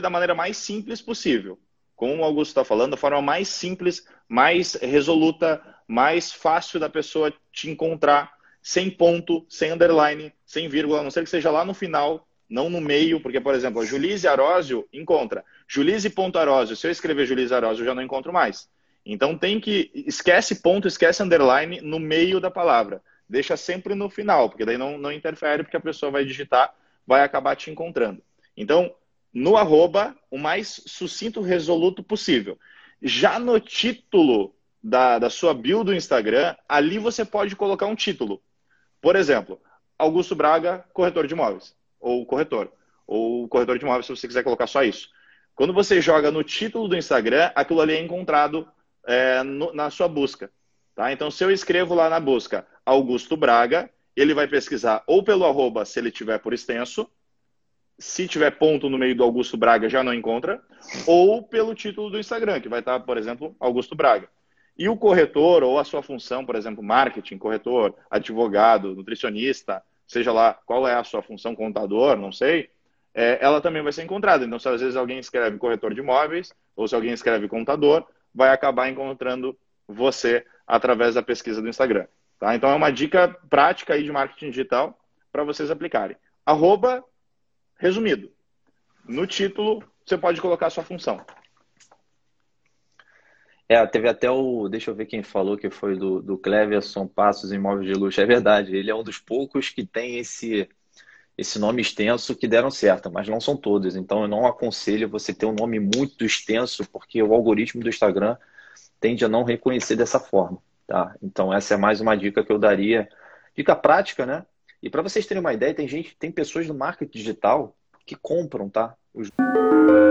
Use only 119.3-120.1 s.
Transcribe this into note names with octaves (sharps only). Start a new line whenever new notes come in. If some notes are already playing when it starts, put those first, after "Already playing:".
C4
A4
D#4
C5